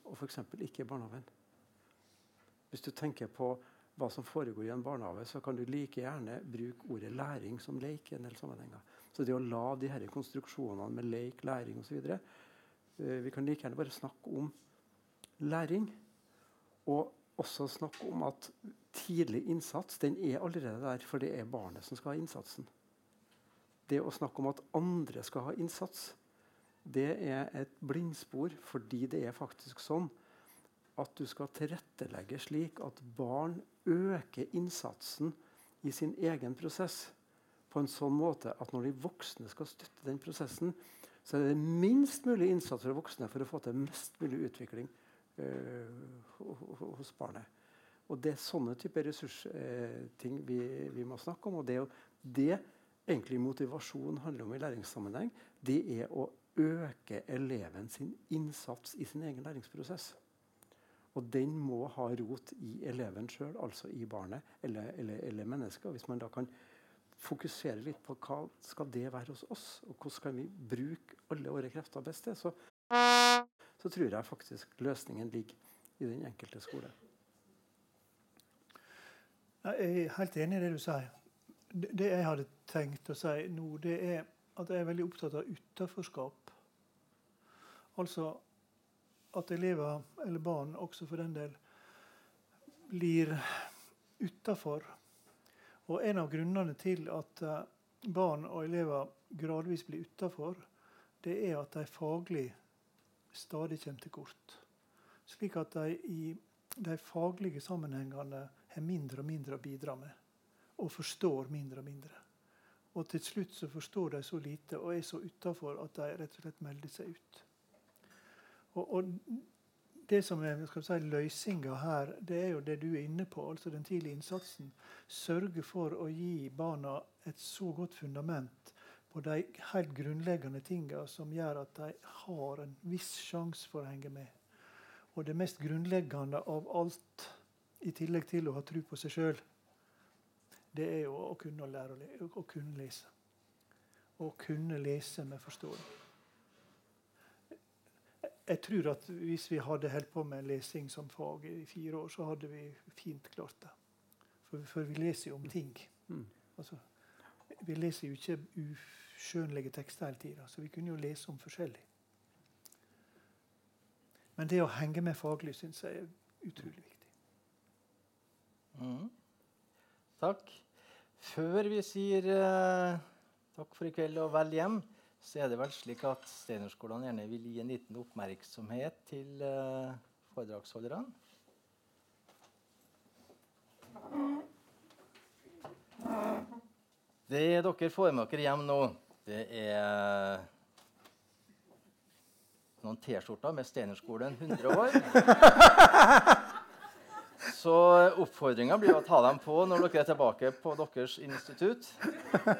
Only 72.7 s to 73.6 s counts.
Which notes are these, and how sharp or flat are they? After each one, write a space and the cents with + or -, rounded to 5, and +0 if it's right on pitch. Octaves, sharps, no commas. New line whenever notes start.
B3 -30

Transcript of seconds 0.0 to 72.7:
og f.eks. ikke i barnehagen. Hvis du tenker på hva som foregår i en barnehage, så kan du like gjerne bruke ordet læring som leik i en del sammenhenger. Så det å la de her konstruksjonene med leik, læring osv. Eh, vi kan like gjerne bare snakke om læring. Og også snakke om at tidlig innsats den er allerede der, for det er barnet som skal ha innsatsen. Det å snakke om at andre skal ha innsats, det er et blindspor, fordi det er faktisk sånn at du skal tilrettelegge slik at barn øker innsatsen i sin egen prosess på en sånn måte at når de voksne skal støtte den prosessen, så er det minst mulig innsats fra voksne for å få til mest mulig utvikling øh, hos barnet. Og Det er sånne typer ressursting øh, vi, vi, må snakke om. og Det, det egentlig motivasjon handler om i læringssammenheng, det er å øke eleven sin innsats i sin egen læringsprosess. Og den må ha rot i eleven sjøl, altså i barnet eller, eller, eller mennesket. Hvis man da kan fokusere litt på hva skal det være hos oss, og hvordan kan vi bruke alle våre krefter best til, så,